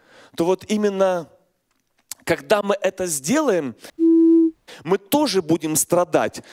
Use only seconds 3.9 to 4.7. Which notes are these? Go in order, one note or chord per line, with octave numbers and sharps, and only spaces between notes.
E4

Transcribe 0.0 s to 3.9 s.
то вот именно когда мы это сделаем,